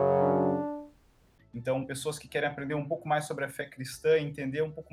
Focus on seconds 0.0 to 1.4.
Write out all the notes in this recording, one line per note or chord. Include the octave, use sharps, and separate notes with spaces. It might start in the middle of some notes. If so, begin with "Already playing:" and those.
Already playing: F#2 C#3 F#3
D4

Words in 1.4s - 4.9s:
Então, pessoas que querem aprender um pouco mais sobre a fé cristã, entender um pouco